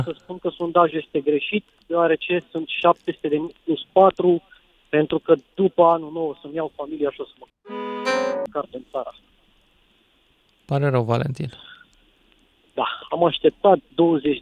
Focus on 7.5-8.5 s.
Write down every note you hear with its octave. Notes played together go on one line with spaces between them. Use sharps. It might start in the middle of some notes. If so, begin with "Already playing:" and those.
G#3 B3
F#2 D3 F#3 C4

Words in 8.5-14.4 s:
cart în țara asta. Pare rău, Valentin. Da, am așteptat 20